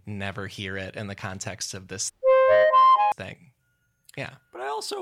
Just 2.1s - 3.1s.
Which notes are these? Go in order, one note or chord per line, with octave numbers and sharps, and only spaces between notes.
C5
D#5
C6
G#5